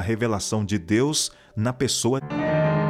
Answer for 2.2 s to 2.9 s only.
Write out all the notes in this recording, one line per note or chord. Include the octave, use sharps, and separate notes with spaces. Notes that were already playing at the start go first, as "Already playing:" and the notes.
Already playing: D2
F1 D4
D#4
D#3 D4
G#3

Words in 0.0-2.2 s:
revelação de Deus na pessoa